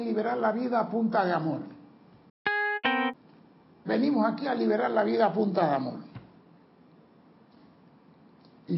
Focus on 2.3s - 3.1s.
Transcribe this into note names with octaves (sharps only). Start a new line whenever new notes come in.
G#4
B3 C4 A#4 G5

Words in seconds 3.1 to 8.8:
Venimos aquí a liberar la vida a punta de amor. Y